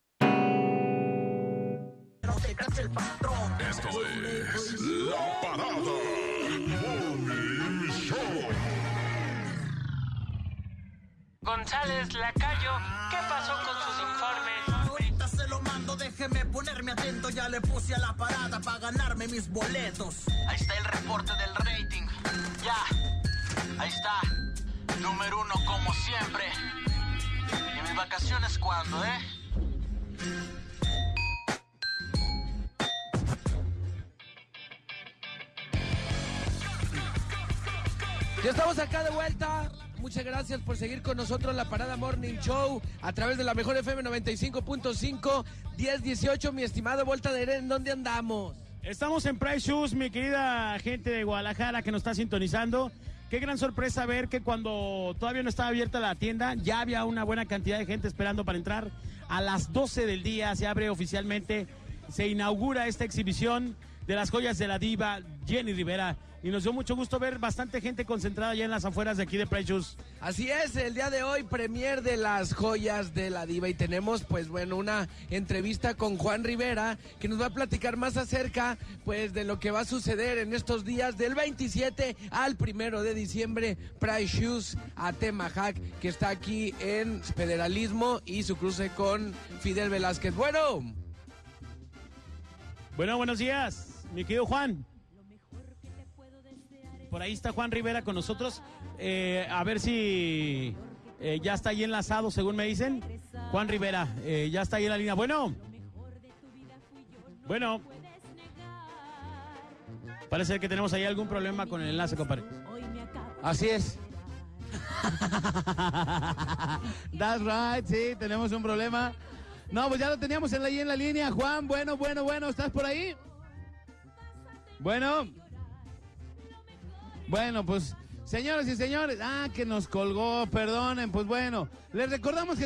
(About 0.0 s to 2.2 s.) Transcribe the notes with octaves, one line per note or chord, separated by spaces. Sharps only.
A#2 C#3 G3 G#3 B3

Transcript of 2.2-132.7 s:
no te cache el patrón. Esto es La Parada Morning Show. González Lacayo, ¿qué pasó con sus informes? Ahorita se lo mando, déjeme ponerme atento. Ya le puse a la parada para ganarme mis boletos. Ahí está el reporte del rating. Ya, ahí está. Número uno como siempre. ¿Y mis vacaciones cuándo, eh? Ya estamos acá de vuelta. Muchas gracias por seguir con nosotros la Parada Morning Show a través de la mejor FM 95.5 1018. Mi estimado Vuelta de ¿en dónde andamos? Estamos en Price Shoes, mi querida gente de Guadalajara que nos está sintonizando. Qué gran sorpresa ver que cuando todavía no estaba abierta la tienda, ya había una buena cantidad de gente esperando para entrar. A las 12 del día se abre oficialmente, se inaugura esta exhibición de las joyas de la diva Jenny Rivera. Y nos dio mucho gusto ver bastante gente concentrada ya en las afueras de aquí de Price Shoes. Así es, el día de hoy, premier de las joyas de la diva. Y tenemos, pues bueno, una entrevista con Juan Rivera, que nos va a platicar más acerca, pues, de lo que va a suceder en estos días del 27 al primero de diciembre. Price Shoes a Temajac, que está aquí en Federalismo y su cruce con Fidel Velázquez. Bueno. Bueno, buenos días, mi querido Juan. Por ahí está Juan Rivera con nosotros. Eh, a ver si eh, ya está ahí enlazado, según me dicen. Juan Rivera, eh, ya está ahí en la línea. Bueno. Bueno. Parece que tenemos ahí algún problema con el enlace, compadre. Así es. That's right, sí, tenemos un problema. No, pues ya lo teníamos en la, ahí en la línea. Juan, bueno, bueno, bueno, ¿estás por ahí? Bueno. Bueno, pues, señoras y señores, ah, que nos colgó, perdonen, pues bueno, les recordamos que